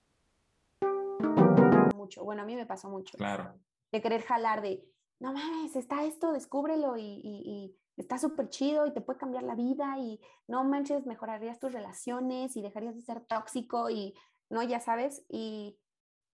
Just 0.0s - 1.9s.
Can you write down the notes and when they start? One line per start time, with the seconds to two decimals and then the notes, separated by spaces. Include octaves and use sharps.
0.82 G4
1.20 A3 D#4
1.37 D#3 E3 F#3 A#3 B3 G4
1.57 C#3 G3 B3 A#4
1.72 G3 A3 B3 F4 G#4